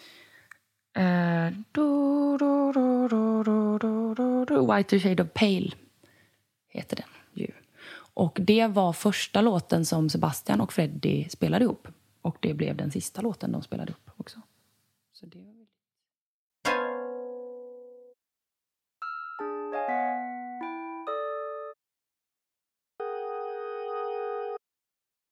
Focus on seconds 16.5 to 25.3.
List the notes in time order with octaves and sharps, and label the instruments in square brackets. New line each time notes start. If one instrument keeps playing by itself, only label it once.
[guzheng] B3 C5 C#5 F5 G#5 A5
[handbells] E6 F6
D4 G#4 A5
C#5 D#5 F5 G#5
B3 F#5 B6
E4 G5
A4 D5 D#6
[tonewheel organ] G#4 A#4 F#5 G5 D#6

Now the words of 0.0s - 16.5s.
Eh, do, do, do, do, do, do, do, do, White Shade of Pale heter den ju. Och det var första låten som Sebastian och Freddie spelade ihop. Och det blev den sista låten de spelade upp också. Så det var.